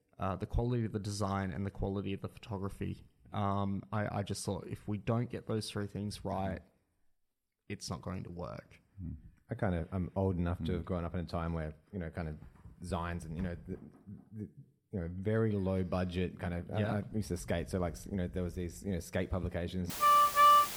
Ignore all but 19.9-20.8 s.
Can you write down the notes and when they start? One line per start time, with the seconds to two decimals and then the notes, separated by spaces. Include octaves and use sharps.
20.01 D5
20.36 D5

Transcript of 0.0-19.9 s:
uh, the quality of the design, and the quality of the photography. Um, I, I just thought if we don't get those three things right, it's not going to work. I kind of I'm old enough to have grown up in a time where you know, kind of designs and you know, the, the, you know, very low budget kind of. Yeah. I, used to skate, so like you know, there was these you know skate publications